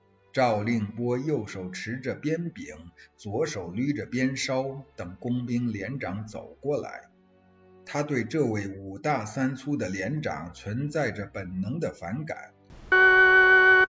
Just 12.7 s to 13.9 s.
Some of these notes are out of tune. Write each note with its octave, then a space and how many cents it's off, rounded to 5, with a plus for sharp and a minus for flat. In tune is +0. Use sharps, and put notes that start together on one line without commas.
F#4 +20